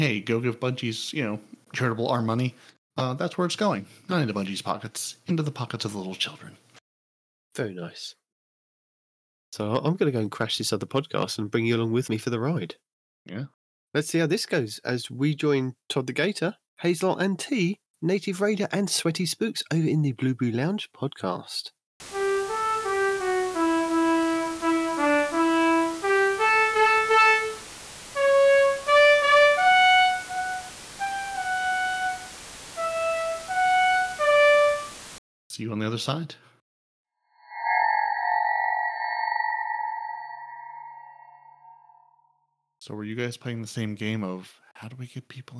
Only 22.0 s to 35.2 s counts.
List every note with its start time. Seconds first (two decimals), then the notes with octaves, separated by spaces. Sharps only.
22.14 G4
22.49 A4
22.85 G4
23.20 F#4
23.55 E4
23.90 E4
24.62 E4
24.98 D4
25.33 E4
26.03 G4
26.40 A4
26.75 A4
27.10 A4
28.16 C#5
28.88 D5
29.23 D5
29.58 F#5
30.30 F#5
31.00 G5
31.36 F#5
32.78 E5
33.49 F#5
34.20 D5